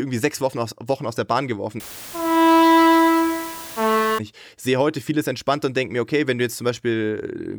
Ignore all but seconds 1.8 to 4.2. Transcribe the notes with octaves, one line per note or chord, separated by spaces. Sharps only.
E4
A3